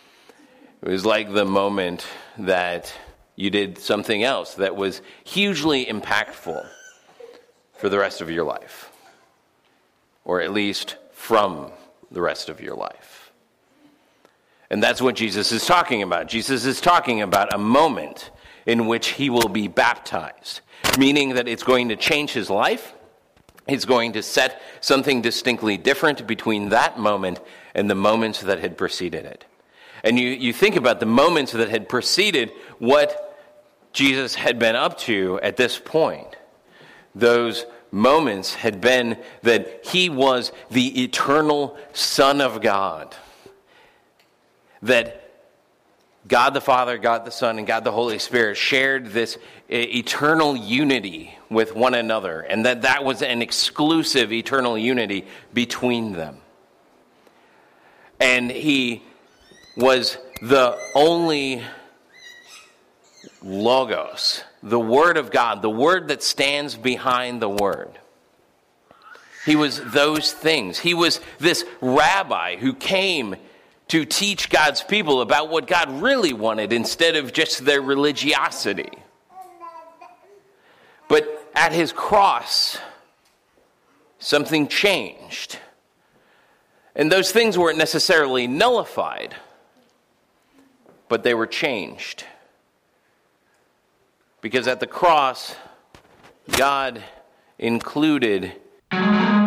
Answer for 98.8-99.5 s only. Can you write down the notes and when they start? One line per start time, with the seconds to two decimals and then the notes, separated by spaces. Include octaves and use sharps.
98.93 F#3
99.03 G#3
99.13 F#3
99.20 A#3
99.24 G#3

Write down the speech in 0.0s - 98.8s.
It was like the moment that you did something else that was hugely impactful for the rest of your life, or at least from the rest of your life. And that's what Jesus is talking about. Jesus is talking about a moment in which he will be baptized, meaning that it's going to change his life. It's going to set something distinctly different between that moment and the moments that had preceded it. And you, you think about the moments that had preceded what Jesus had been up to at this point. Those moments had been that he was the eternal Son of God. That God the Father, God the Son, and God the Holy Spirit shared this eternal unity with one another, and that that was an exclusive eternal unity between them. And he was the only Logos, the Word of God, the Word that stands behind the Word. He was those things. He was this rabbi who came to teach God's people about what God really wanted instead of just their religiosity. But at his cross, something changed. And those things weren't necessarily nullified, but they were changed. Because at the cross, God included